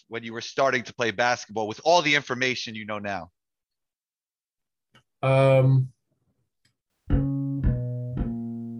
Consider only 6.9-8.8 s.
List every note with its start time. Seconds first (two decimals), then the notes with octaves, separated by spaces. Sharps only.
7.10 C#3
7.63 B2
8.17 A#2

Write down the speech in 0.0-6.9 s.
when you were starting to play basketball with all the information you know now? Um,